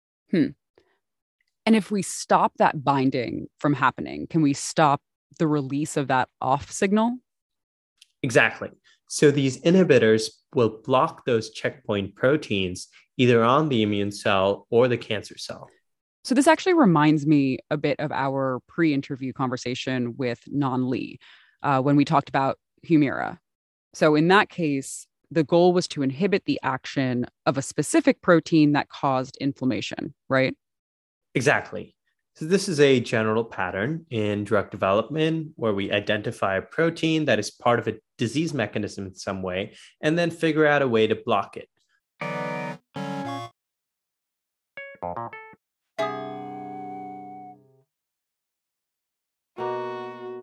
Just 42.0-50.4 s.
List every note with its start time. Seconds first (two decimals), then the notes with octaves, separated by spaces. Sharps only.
42.21 D3 E3 F#3 B3 D#4 D5
42.96 D3 F#3 G3 C#4
43.25 A#2 F5 C#6
44.77 C#5
45.03 F2
45.16 A#2
45.33 A4
45.99 G2 C3 G#4 E5 F#5 D#6
49.58 B2 A#3 F#4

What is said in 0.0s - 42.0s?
Hmm. And if we stop that binding from happening, can we stop the release of that off signal? Exactly. So these inhibitors will block those checkpoint proteins either on the immune cell or the cancer cell. So this actually reminds me a bit of our pre-interview conversation with Nan Li uh, when we talked about Humira. So in that case, the goal was to inhibit the action of a specific protein that caused inflammation, right? Exactly. So, this is a general pattern in drug development where we identify a protein that is part of a disease mechanism in some way and then figure out a way to block it.